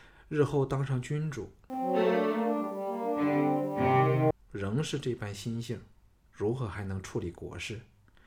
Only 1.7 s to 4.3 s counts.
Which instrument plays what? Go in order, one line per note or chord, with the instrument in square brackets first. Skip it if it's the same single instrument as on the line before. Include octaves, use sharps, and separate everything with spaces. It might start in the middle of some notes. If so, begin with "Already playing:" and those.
Already playing: [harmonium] C4
F#3
[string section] A3 [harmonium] A#3
[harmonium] D4
A#3
D4
G3
G3
A#3
D4
[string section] D3 [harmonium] G3
[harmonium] C4
G3
G3
[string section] C3 [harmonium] G4
[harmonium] D#3
D#3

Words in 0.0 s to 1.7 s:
日后当上君主，